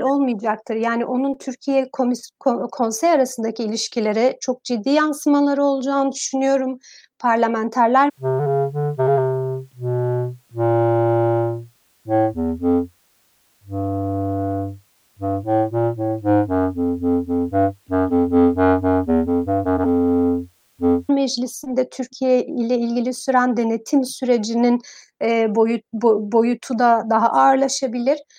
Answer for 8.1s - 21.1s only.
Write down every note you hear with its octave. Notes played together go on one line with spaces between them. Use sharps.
C3
D3
C#3
D3
C3
C#3
C3
B2
A#2
A2
E2
F2
G2
G2
A2
A#2
A2
G#2
F#2
F2
F2
F2
G2
F#2
F2
F2
F#2
F#2
E2
F2
G2
F#2
F#2
F2
F2